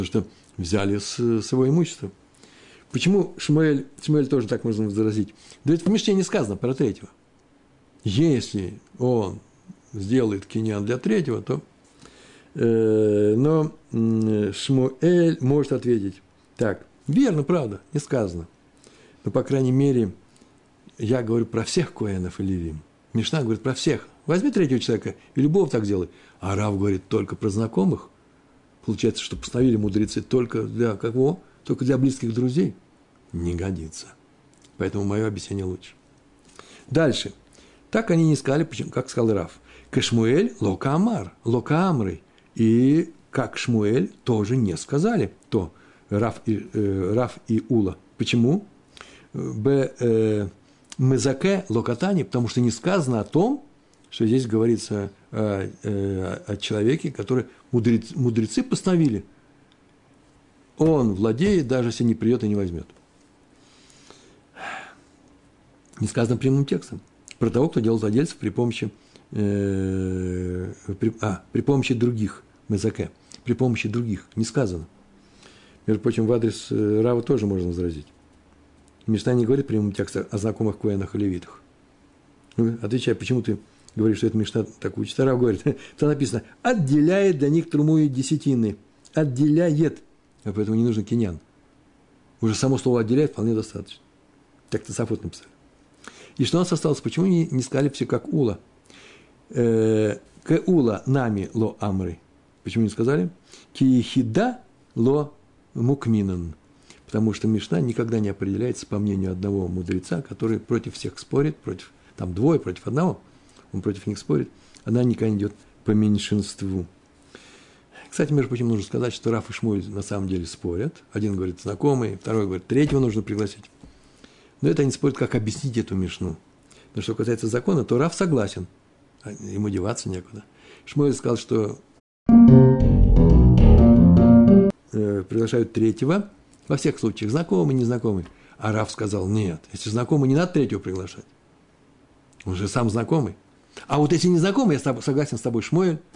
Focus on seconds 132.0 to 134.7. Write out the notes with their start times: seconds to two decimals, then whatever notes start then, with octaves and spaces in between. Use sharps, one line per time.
132.29 A#3
132.48 C3
132.80 F#1
133.03 E1
133.16 E2
133.30 B1
133.57 D1
133.78 A#2
133.96 F2
134.17 A#2
134.48 G3